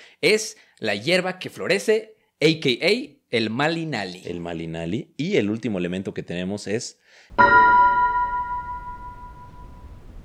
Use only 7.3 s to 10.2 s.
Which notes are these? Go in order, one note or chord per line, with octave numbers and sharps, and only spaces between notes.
B5 F6 A#6